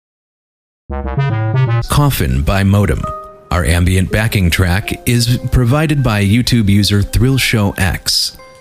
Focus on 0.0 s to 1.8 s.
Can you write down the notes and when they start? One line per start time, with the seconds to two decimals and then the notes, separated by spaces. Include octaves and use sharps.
0.90 C#2
1.04 C2
1.17 C#3
1.30 A2
1.54 C3
1.67 A#2